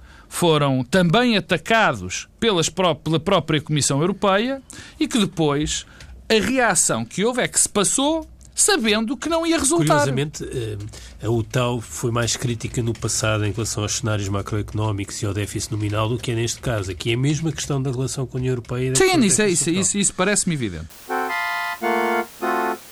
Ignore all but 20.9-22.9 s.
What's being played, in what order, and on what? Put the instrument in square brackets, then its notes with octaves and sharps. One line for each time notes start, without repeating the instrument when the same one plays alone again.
[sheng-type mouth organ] C4 F#4 A4 G5
F5 A5 B5 C6 D#6
A3 A#3 F4 F5 F#5
A3 C4 F4 F#4 A4 D#6